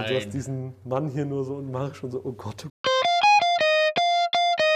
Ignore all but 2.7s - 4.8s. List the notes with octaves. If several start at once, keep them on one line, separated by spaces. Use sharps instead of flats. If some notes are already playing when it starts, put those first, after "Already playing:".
C5
F5
G#5
F5
D#5
F5
F5
D#5